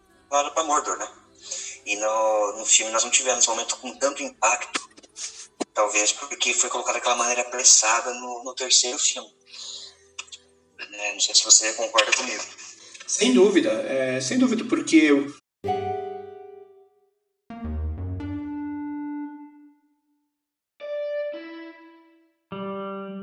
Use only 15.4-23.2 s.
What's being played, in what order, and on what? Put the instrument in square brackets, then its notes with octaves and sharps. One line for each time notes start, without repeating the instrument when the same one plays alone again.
[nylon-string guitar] G4 G#4 D#5 E5 F#5
[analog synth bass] A#3
D#2
F#2
D4
[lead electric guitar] D5
E4
[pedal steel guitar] G3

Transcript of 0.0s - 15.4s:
levado para Mordor, né? E no, no filme nós não tivemos esse momento com tanto impacto, talvez porque foi colocado daquela maneira apressada no, no terceiro filme. Né? Não sei se você concorda comigo. Sem dúvida, é, sem dúvida, porque